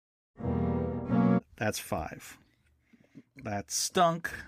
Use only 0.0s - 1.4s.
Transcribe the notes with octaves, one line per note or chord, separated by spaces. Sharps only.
E2 B2 G3 A#3
B2 F#3 A#3 C#4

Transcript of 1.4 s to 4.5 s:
That's five. That stunk,